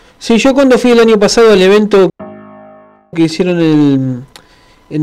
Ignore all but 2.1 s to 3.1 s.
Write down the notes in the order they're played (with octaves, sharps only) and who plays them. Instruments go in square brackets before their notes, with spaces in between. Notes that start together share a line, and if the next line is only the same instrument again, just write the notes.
[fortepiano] G#1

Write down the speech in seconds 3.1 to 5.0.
que hicieron el, en